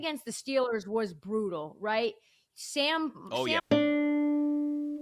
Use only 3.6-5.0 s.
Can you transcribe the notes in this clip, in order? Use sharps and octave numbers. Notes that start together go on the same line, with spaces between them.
D4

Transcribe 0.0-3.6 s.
against the Steelers was brutal, right? Sam oh, Sam yeah.